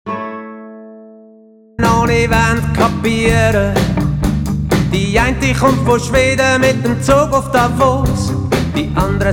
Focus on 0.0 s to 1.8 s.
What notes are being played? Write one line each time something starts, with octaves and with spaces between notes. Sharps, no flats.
A3 E4 C#5 E5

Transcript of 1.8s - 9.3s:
noch nicht kapieren. Die eine kommt von Schweden mit dem Zug auf Davos, die anderen